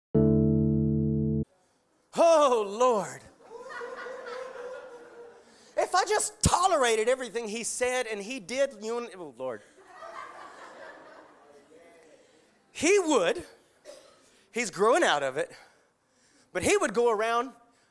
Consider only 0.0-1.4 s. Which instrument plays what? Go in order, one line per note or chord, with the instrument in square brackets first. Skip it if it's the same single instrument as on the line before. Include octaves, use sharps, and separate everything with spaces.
[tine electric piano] E2 D3 A3 E4 A4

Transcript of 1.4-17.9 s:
oh Lord, if I just tolerated everything he said and he did, you, oh Lord, he would, he's growing out of it, but he would go around